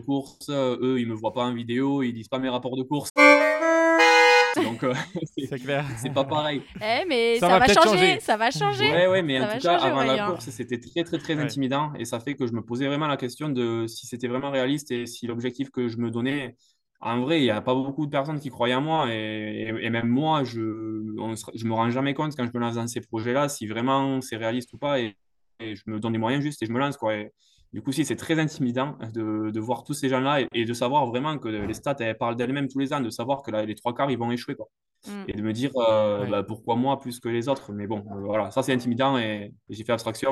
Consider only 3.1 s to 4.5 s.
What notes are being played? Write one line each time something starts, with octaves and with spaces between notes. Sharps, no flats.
D4 C5 D5 C#6
D#5
E4
B4 G#5 A#5 C6 D#6 F#6